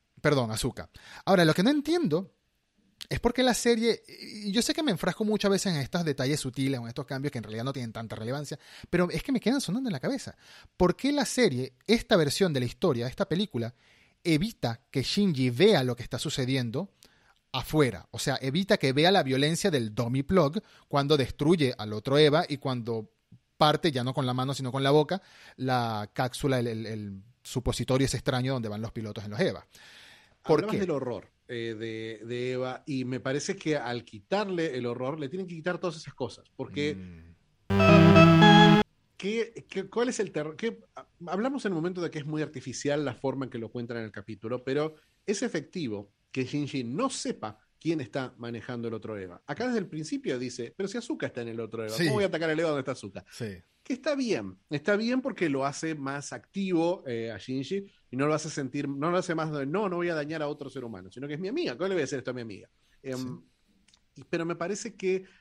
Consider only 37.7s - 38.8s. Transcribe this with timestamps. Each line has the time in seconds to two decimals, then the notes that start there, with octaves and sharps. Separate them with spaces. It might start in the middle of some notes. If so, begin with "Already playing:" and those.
Already playing: G2
37.80 E5
37.88 E3 D#5
38.15 E3 E5
38.41 G#3 G#5